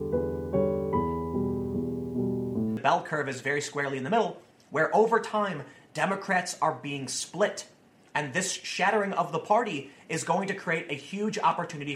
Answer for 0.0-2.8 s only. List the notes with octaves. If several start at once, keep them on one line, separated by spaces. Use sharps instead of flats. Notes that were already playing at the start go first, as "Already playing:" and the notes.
Already playing: E2 D3 G3
E2 B4
D3 G3 C#5
E2 B5
B2 G3
E2
B2 G3
A2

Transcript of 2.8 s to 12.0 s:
bell curve is very squarely in the middle, where over time, Democrats are being split. And this shattering of the party is going to create a huge opportunity